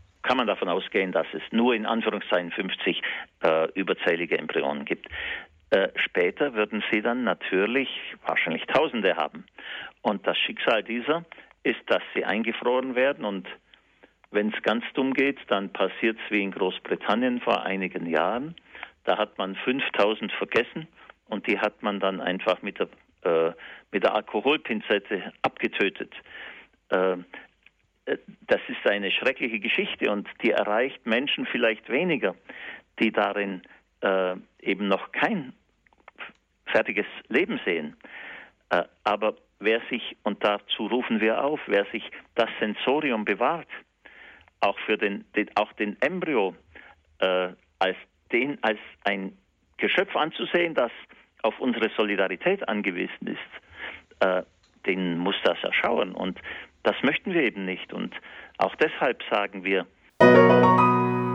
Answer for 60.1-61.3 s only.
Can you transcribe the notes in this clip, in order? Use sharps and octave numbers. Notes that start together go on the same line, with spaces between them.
B2 F#3 B4 D#5
A#4 C#5
B4 D#5
A#5 C#6
B5 D#6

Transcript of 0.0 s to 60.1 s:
kann man davon ausgehen, dass es nur in Anführungszeichen 50 äh, überzählige Embryonen gibt. Äh, später würden sie dann natürlich wahrscheinlich Tausende haben. Und das Schicksal dieser ist, dass sie eingefroren werden und wenn es ganz dumm geht, dann passiert es wie in Großbritannien vor einigen Jahren. Da hat man 5000 vergessen und die hat man dann einfach mit der, äh, mit der Alkoholpinzette abgetötet. Äh, äh, das ist eine schreckliche Geschichte und die erreicht Menschen vielleicht weniger, die darin äh, eben noch kein fertiges Leben sehen. Äh, aber wer sich, und dazu rufen wir auf, wer sich das Sensorium bewahrt, auch für den, den auch den Embryo äh, als den als ein Geschöpf anzusehen, das auf unsere Solidarität angewiesen ist, äh, den muss das erschauen. Und das möchten wir eben nicht. Und auch deshalb sagen wir,